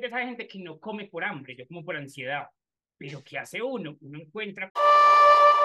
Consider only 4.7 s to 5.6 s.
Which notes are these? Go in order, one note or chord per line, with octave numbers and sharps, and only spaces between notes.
D5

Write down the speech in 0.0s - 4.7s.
de esa gente que no come por hambre, yo como por ansiedad. Pero ¿qué hace uno? Uno encuentra